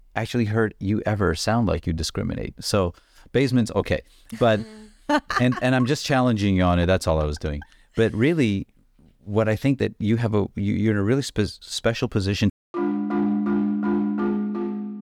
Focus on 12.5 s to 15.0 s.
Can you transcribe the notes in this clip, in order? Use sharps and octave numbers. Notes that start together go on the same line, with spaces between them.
G#3 D4 F4
G#3 D4 F4
G#3 D4 F4
G#3 D4 F4
G#3 C4 F4 G#4
G#3 C4 F4 G#4